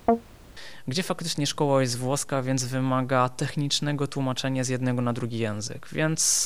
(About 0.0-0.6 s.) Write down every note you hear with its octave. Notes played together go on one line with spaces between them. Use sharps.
A#3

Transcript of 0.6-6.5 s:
gdzie faktycznie szkoła jest włoska, więc wymaga technicznego tłumaczenia z jednego na drugi język, więc